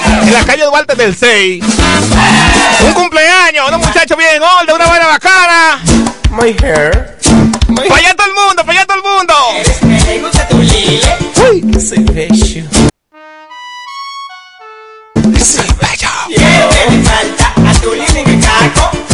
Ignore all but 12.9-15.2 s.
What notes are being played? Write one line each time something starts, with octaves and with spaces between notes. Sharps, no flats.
D#4
B5
C#6
F#5
A4